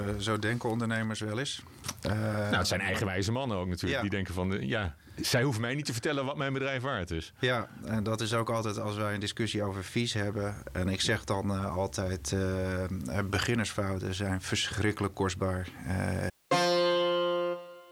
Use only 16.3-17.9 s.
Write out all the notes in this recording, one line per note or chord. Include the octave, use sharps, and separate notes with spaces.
F3 F4 C5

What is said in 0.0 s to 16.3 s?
zo denken ondernemers wel eens. Uh, nou, het zijn eigenwijze mannen ook natuurlijk. Die denken van, ja, zij hoeven mij niet te vertellen wat mijn bedrijf waard is. Ja, en dat is ook altijd als wij een discussie over fees hebben. En ik zeg dan uh, altijd, beginnersfouten zijn verschrikkelijk kostbaar